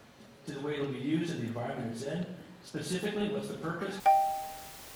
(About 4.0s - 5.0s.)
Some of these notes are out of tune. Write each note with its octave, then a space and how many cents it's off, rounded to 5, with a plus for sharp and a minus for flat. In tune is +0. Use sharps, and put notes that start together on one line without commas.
D#5 +0 G5 +0